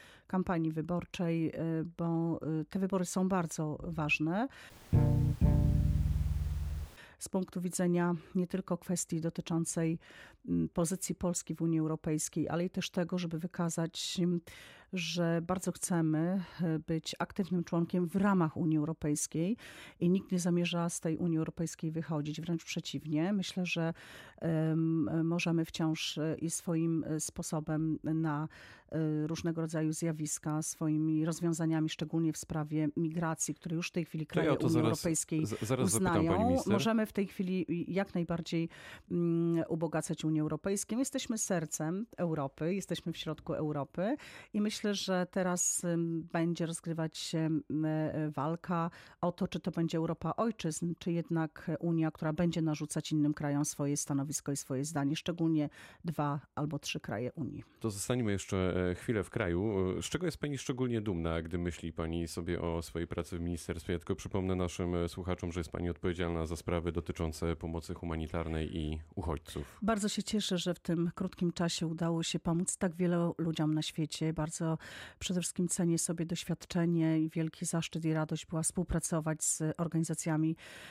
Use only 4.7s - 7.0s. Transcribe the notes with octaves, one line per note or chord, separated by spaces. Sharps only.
F1 A#2 D3
D#1 A#1 G2 D3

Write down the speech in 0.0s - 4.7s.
kampanii wyborczej, e, bo e, te wybory są bardzo ważne